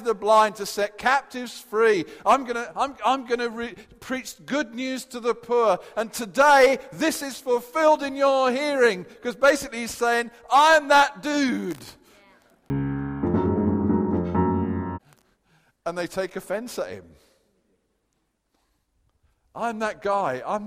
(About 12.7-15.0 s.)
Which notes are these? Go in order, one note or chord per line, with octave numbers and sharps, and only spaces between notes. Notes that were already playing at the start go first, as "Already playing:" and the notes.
Already playing: C#2 C#3
F2 F3
F#2 F#3
G#2 G#3
G#2 G#3
F#2 F#3
G#3
F#2 F#3
F2 F3
F#2 F#3